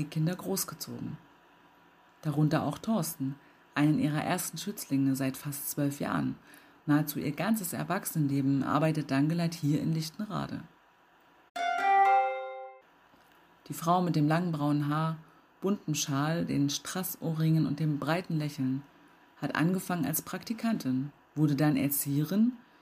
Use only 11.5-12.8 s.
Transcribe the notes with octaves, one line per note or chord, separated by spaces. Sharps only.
F5 F#5
G4 G5
C5 F6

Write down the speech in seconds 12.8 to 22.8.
Die Frau mit dem langen braunen Haar, bunten Schal, den Strassohrringen und dem breiten Lächeln hat angefangen als Praktikantin, wurde dann Erzieherin,